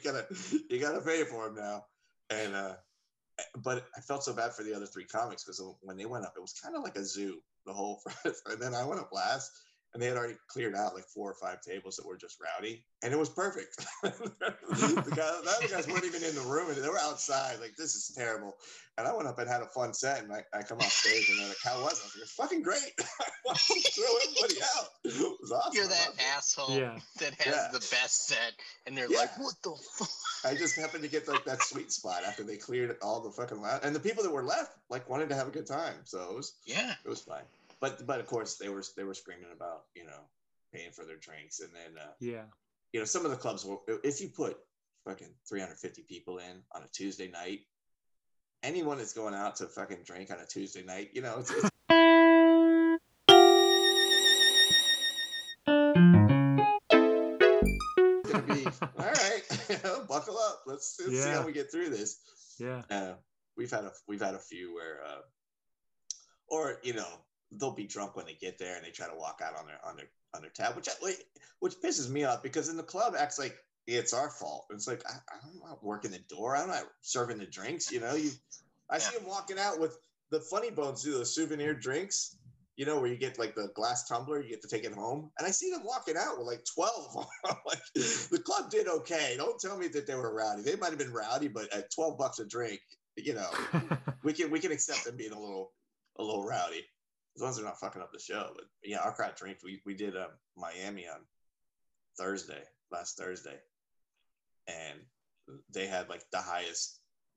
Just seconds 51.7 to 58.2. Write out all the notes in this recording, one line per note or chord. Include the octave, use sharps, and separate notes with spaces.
E4
F4 G4 F5 F#5 A#6
D4
F3
G#2
C#3
G#4
C4 E4 A4 D#5 E5
F#4 G#4 B4 E5
G1 D7
D#6
F#4